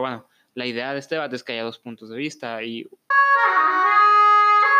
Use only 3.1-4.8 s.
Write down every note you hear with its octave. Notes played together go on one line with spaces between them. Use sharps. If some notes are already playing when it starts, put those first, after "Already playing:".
Already playing: C#5
A#4
F#4
D#4
F#4
G#4
C#5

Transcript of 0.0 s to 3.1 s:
bueno, la idea de este debate es que haya dos puntos de vista y